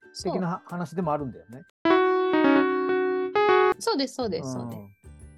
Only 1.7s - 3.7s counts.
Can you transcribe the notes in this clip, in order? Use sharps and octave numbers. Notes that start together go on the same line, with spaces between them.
E4
F#4
D#4
C#4
F#4
F#4
G#4
F#4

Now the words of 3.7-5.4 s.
そうです、そうです、そうです。